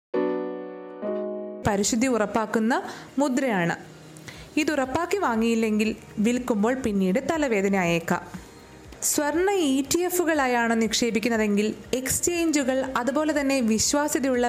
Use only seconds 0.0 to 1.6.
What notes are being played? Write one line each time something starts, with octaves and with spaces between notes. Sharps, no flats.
F#3 B3 D4 F#4
G#3 D#4 F#4